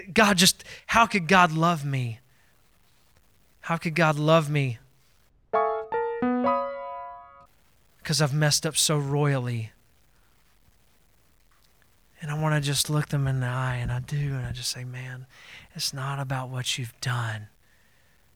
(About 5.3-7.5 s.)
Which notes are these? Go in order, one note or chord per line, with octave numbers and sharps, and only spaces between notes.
A4 E5 F5 G#5 C#6 D#6
A#4 A5
B3
C#5 F5 B5 D#6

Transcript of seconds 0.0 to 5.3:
God, just how could God love me? How could God love me?